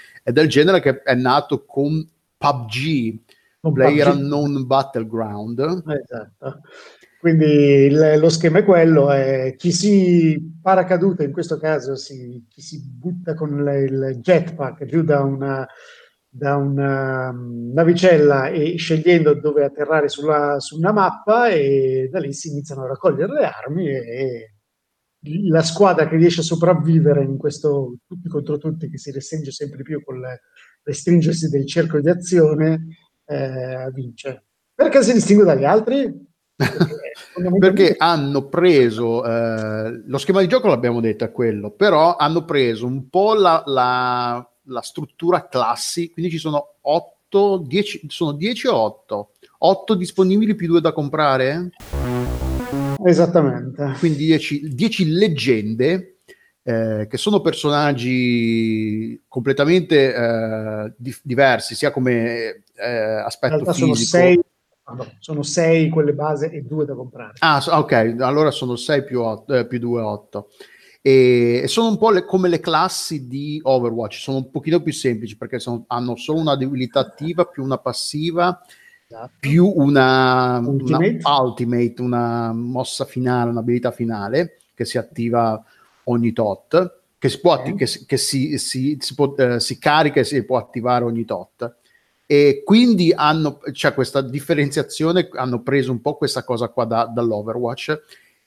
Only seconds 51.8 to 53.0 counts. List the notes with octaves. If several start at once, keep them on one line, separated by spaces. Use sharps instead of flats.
C#2
B2
B1
C2
B3
C#3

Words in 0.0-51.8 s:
è del genere che è nato con PUBG, Con Player PUBG. Unknown Battleground. Esatto. Quindi il- lo schema è quello, è chi si paracadute, in questo caso si, chi si butta con le- il jetpack giù da una, da una um, navicella e scegliendo dove atterrare sulla, su una mappa e da lì si iniziano a raccogliere le armi e, e la squadra che riesce a sopravvivere in questo tutti contro tutti che si restringe sempre più con il restringersi del cerco di azione eh, vince. Perché si distingue dagli altri? perché hanno preso eh, lo schema di gioco l'abbiamo detto è quello però hanno preso un po' la, la, la struttura classi quindi ci sono 8 10 sono 10 o 8 8 disponibili più 2 da comprare?